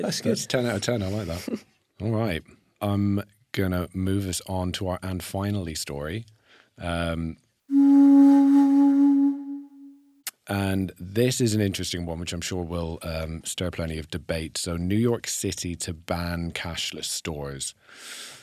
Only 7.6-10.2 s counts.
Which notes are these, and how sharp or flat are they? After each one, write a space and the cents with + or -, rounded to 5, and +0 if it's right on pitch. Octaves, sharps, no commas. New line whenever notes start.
C#4 +10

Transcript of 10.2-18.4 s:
and this is an interesting one, which I'm sure will um, stir plenty of debate. So, New York City to ban cashless stores.